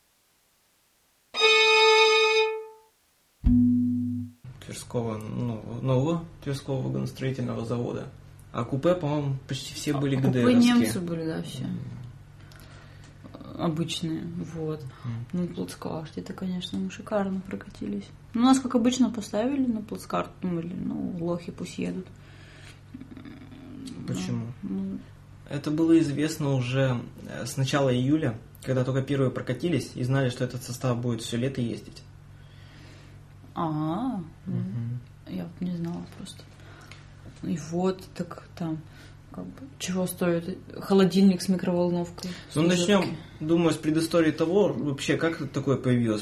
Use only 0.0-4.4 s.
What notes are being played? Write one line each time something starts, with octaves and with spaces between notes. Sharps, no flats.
A4 D#6
G#2 B3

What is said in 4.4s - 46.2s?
Тверского, ну, нового Тверского вагоностроительного завода. А купе, по-моему, почти все были Купе ГДРовские. немцы были, да, все. Обычные, вот. Ну, плацкарт, это, конечно, мы шикарно прокатились. Ну, нас, как обычно, поставили на плацкарт, думали, ну, лохи пусть едут. Почему? Ну, Это было известно уже э, с начала июля, когда только первые прокатились и знали, что этот состав будет все лето ездить. а, ну, я вот не знала просто. И вот, так там, как бы, чего стоит холодильник с микроволновкой? Ну, начнем, думаю, с предыстории того, вообще, как это такое появилось.